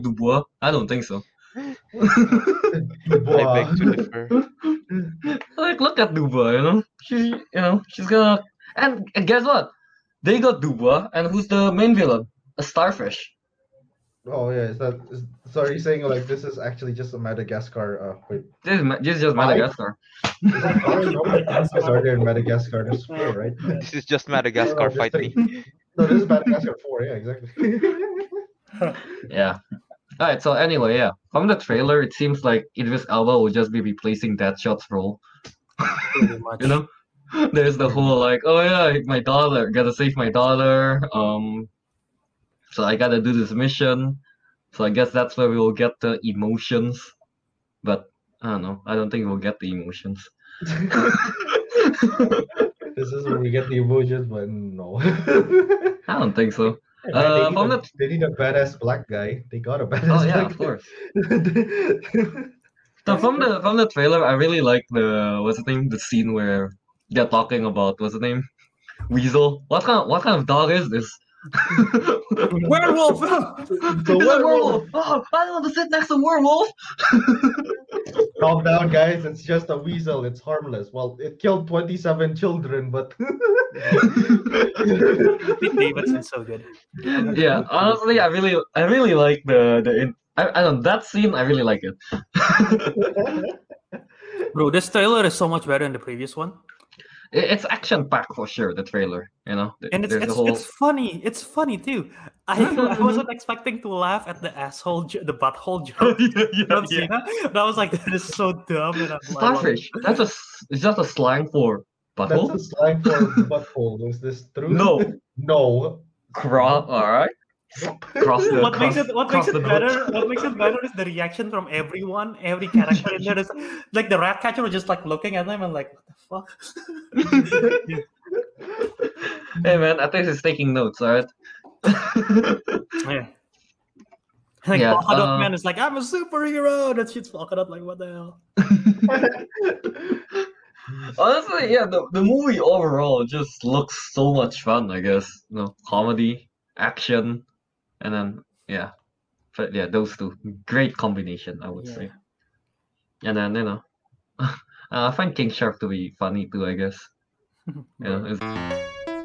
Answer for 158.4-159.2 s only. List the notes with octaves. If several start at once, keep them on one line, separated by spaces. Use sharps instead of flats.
A2
F2
C#5
E4